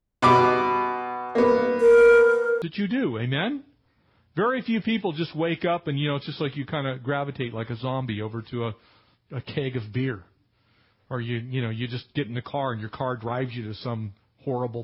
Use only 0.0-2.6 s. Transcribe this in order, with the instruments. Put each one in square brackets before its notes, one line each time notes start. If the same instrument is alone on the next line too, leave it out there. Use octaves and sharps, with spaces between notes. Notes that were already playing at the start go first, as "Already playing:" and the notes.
[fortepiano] B2 B5 D6
A#3 B3
[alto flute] A#4